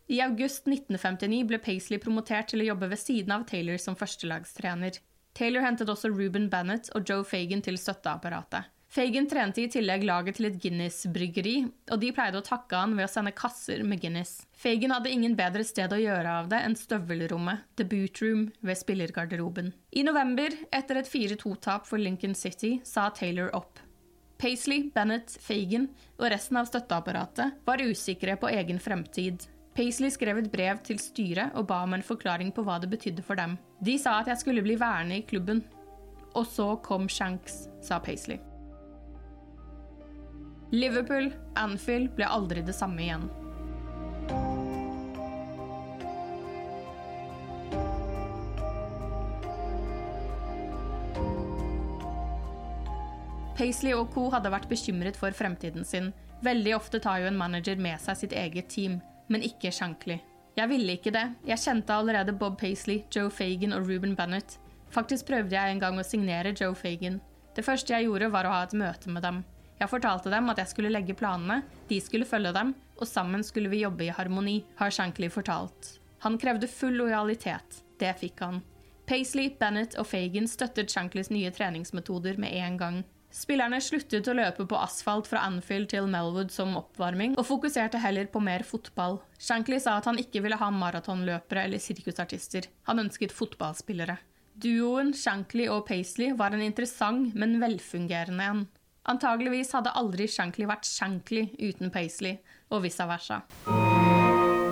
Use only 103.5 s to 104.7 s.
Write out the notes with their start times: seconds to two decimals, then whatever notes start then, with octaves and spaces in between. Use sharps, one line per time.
103.67 A2 F3 G3 A3 A#5 D#6
104.17 A#3 F4 D#5